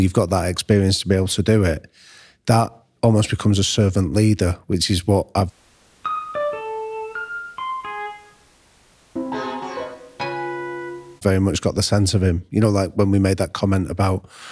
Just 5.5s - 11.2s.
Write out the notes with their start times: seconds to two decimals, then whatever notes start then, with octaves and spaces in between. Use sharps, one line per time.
6.06 D#6
6.35 D5
6.53 A4
7.15 F6
7.58 C6
7.85 G#4
9.16 C4 E4
9.32 B2 G#3 G#4 A5 A#5
9.60 C#3 F3 F#4
9.77 B4 D#5
10.20 C#3 F4 B4 G#5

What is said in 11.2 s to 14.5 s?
very much got the sense of him. You know, like when we made that comment about